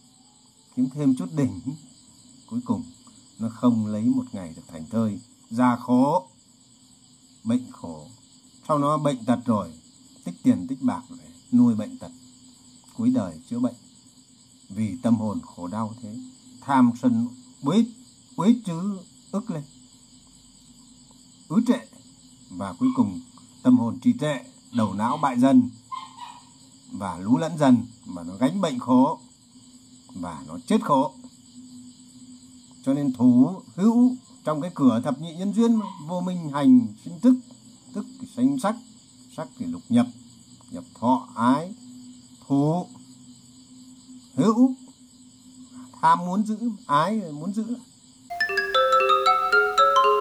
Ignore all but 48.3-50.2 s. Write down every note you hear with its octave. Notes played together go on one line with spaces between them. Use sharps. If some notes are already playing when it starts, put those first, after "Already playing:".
Already playing: F5
A6
G4
G#6
C5 E6
E6
G4
D#6
F#5 E6
G#4 F6
C#5 E6
C6
G#4